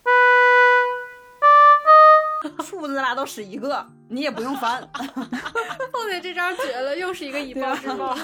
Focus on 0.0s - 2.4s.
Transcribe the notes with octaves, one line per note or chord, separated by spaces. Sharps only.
B4
D5
D#5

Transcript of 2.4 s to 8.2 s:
裤子咱俩都使一个，你也不用翻。后面这招绝了，又是一个以暴制暴。